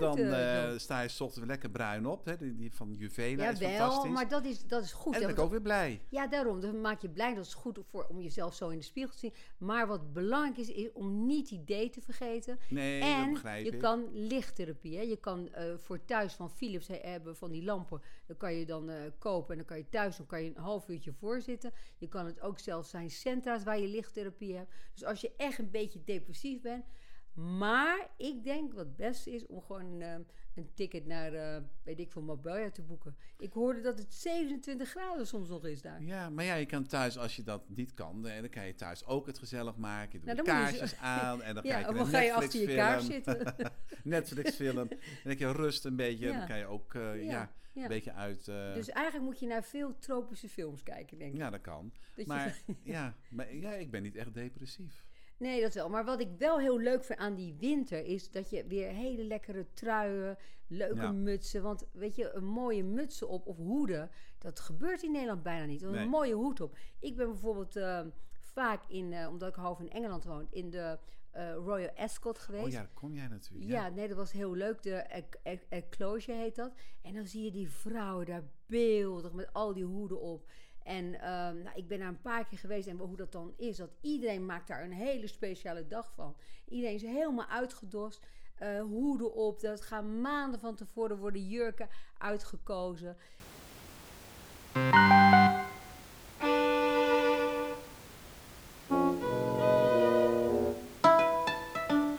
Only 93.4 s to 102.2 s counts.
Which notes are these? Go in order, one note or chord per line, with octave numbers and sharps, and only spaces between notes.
C3
G2 A#5 C6 F#6
G5
F#5
D4 B4
F2 C#4
F#1 B2 B4
B4 D#5
A#2
E2
E4
B4
A5
E5
D4